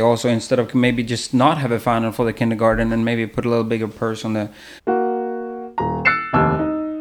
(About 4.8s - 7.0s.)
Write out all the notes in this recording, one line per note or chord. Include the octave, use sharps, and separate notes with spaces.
A#3 F#4
D#1 A#5
E6 F#6 A6 C7 C#7 E7
F1 D#2 E6
D#4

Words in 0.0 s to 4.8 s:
Also, instead of maybe just not have a final for the kindergarten and maybe put a little bigger purse on the